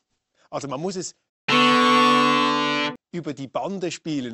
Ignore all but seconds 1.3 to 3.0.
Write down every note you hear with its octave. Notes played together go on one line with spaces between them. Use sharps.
D3 B3 C#6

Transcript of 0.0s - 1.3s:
Also man muss es